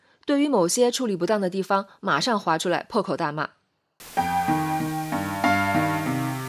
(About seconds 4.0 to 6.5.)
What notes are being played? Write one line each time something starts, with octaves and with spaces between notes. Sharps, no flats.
F2 G5
D#3
D#3
G2
G2 F5
D#3
C3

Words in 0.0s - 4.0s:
对于某些处理不当的地方，马上划出来破口大骂。